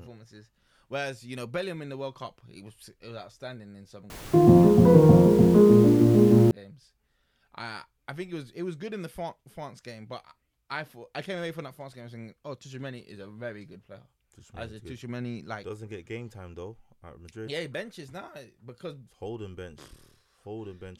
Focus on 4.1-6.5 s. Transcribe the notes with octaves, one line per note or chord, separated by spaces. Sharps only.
D#3 F4
F2
G#3
F2
B4
D#3 A#4
F2
G#3
F2
G#3
A#2
D4
A#2
G#3
A#2